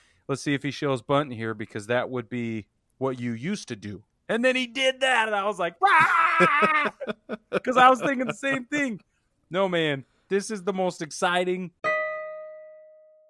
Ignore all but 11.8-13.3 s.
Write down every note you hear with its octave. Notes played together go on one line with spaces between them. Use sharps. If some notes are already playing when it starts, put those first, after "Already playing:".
D#5 B6